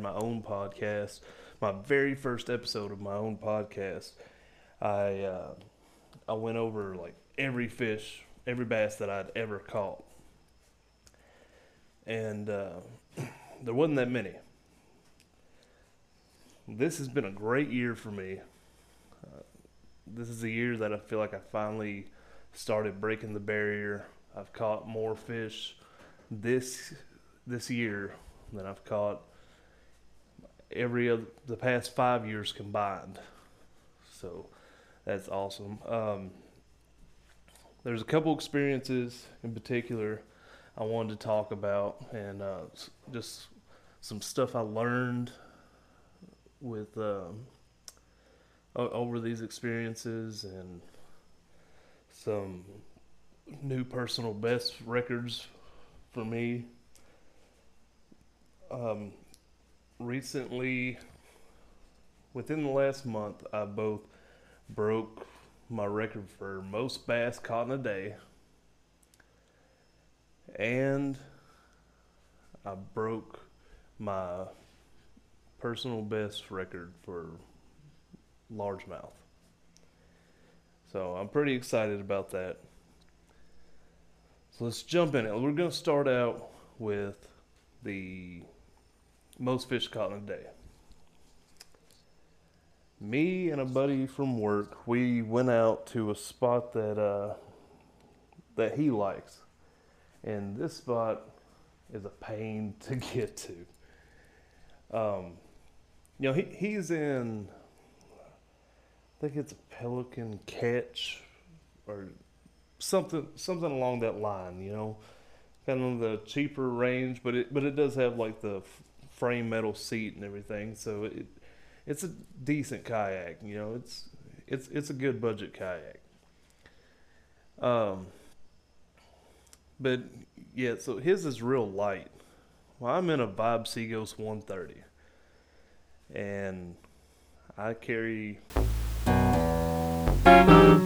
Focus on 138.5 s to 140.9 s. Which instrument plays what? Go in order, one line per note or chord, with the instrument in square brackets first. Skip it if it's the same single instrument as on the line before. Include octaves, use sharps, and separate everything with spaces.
[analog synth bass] A1
[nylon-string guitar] F#2 B2
E2
[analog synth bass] F#1
[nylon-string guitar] F#3 [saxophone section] C#4 F4
[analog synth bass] F#1 [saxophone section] G#2 G4 [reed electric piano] E3 D4 E6